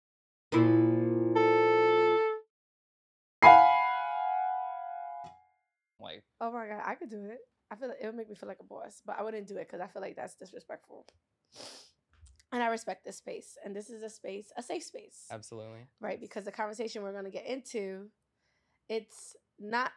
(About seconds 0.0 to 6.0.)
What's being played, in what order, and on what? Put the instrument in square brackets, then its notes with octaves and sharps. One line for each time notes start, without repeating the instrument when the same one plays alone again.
[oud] A#2 F3 E4
[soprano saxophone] A4
[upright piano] F5 F#5 G#5 B5 C7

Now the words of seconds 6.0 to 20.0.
like, Oh my god, I could do it. I feel like it would make me feel like a boss, but I wouldn't do it because I feel like that's disrespectful. And I respect this space, and this is a space, a safe space, absolutely. right? Because the conversation we're going to get into, it's not